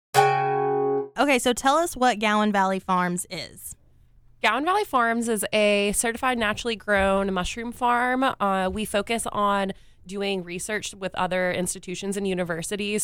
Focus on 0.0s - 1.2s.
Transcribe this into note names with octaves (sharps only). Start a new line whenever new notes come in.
C#3 F#4 G5 G#5